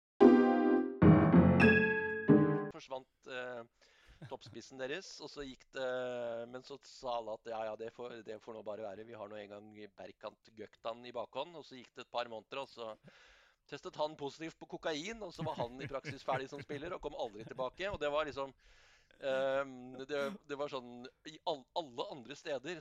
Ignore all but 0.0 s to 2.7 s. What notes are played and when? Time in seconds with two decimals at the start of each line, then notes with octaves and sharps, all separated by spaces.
0.20 B3 C4 D#4 F4 G4
1.02 A1 G2 D#3 G#3
1.33 F#1 F2
1.60 A3 G#6 D#7 E7
2.28 D3 D#3 G#3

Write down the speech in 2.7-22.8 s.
forsvant eh, toppspissen deres. Og så gikk det Men så sa alle at ja, ja, det får, det får nå bare være. Vi har nå en gang Berkant Gøktan i bakhånd. Og så gikk det et par måneder, og så testet han positivt på kokain. Og så var han i praksis ferdig som spiller og kom aldri tilbake. Og det var liksom det, det, var sånn I all, alle andre steder